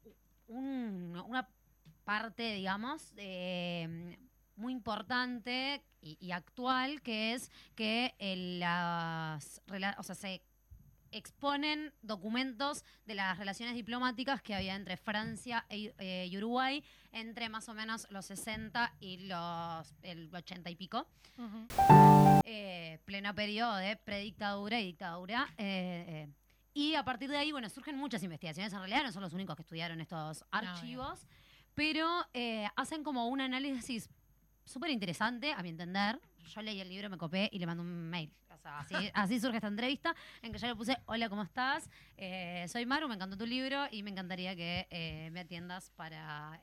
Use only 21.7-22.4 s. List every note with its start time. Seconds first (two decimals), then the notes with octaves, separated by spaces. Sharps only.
21.78 G5
21.89 D3 G3 A5
22.26 G5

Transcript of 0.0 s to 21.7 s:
un- una parte, digamos, eh, muy importante y, y actual, que es que eh, las o sea, se exponen documentos de las relaciones diplomáticas que había entre Francia e- eh, y Uruguay entre más o menos los 60 y los el 80 y pico Ujú.